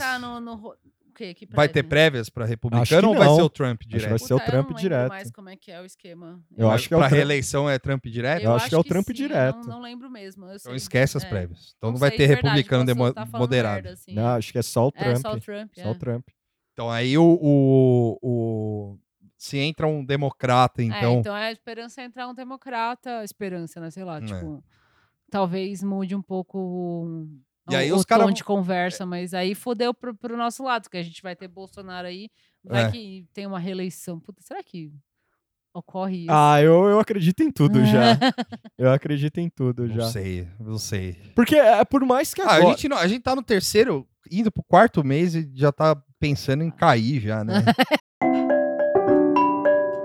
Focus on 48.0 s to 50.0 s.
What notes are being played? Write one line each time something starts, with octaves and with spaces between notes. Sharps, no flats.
C4 E4 F#5
D5
D5
G4
D4 F#4 D5
B5
D5